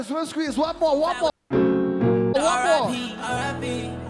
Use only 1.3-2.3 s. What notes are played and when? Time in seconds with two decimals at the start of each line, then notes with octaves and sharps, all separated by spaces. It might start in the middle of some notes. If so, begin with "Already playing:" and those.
1.50 C#3 F#3 A3 C4
2.00 A#2 F#3 A#3